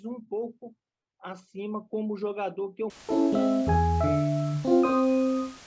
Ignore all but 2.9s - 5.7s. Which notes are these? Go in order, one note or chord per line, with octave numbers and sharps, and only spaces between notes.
C#4 E4 A4
G#3 C4 E5
E2 G#4 G#5
D3 E5
C4 F4
C4 C5 D#6